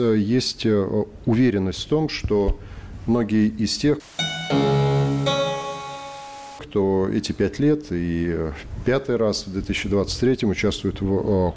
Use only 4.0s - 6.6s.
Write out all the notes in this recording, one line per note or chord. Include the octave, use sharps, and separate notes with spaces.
F#5
C#2
C#4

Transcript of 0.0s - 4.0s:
э, есть э, уверенность в том, что многие из тех,